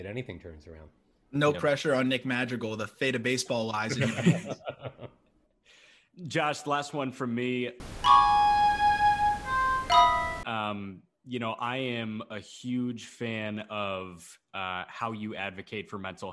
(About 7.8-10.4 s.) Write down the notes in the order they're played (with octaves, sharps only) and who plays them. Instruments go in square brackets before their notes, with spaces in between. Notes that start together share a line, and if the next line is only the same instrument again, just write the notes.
[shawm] G#5 [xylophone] B5 C#6 D6
[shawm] C5
[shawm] E5 [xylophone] F5 B5 D#6